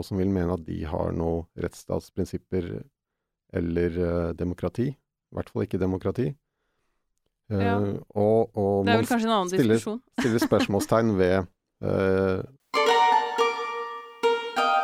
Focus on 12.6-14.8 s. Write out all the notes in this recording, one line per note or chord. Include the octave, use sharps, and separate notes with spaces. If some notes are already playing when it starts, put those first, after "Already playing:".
A4 D5 C6
A#4 F#5 A#5
A5
A#4 D6
A#4
D#5 F5 G5